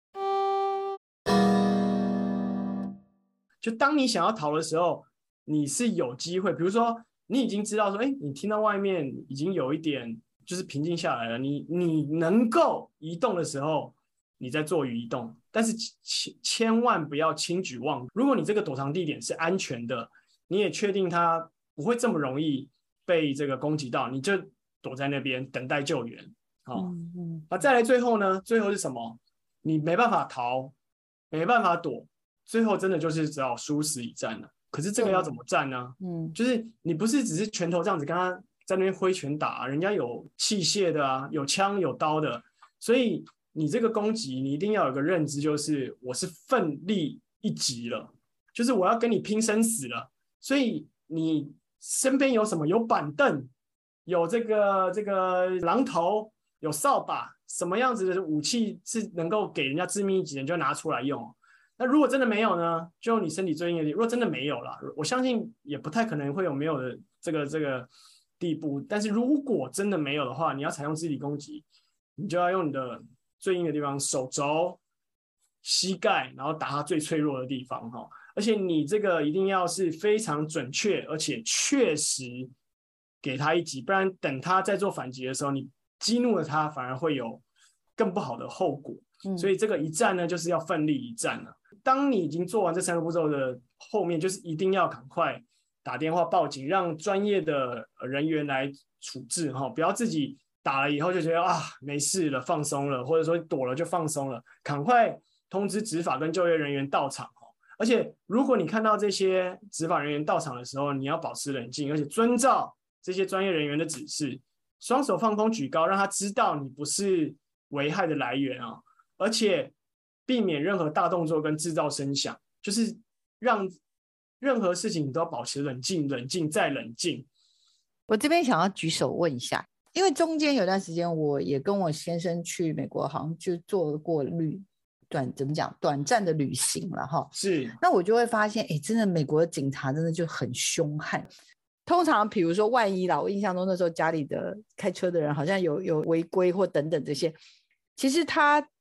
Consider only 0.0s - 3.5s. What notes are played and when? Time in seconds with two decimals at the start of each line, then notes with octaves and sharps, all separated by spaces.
0.17 G4
1.26 E2 B2 G3 A#3